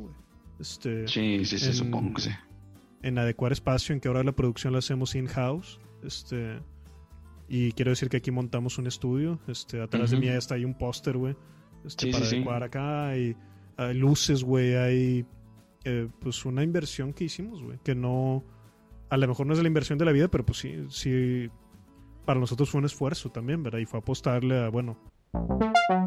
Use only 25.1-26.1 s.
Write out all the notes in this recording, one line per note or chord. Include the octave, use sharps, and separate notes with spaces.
A#1
C2
A3
F5
F#3